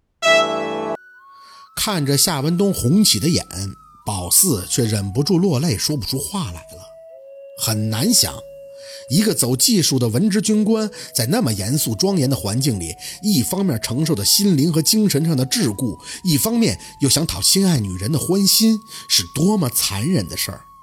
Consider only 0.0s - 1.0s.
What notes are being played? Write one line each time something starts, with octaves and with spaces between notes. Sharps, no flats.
G2 E3 A3 E5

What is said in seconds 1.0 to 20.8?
看着夏文东红起的眼，宝四却忍不住落泪，说不出话来了。很难想。一个走技术的文职军官，在那么严肃庄严的环境里，一方面承受着心灵和精神上的桎梏，一方面又想讨心爱女人的欢心，是多么残忍的事儿！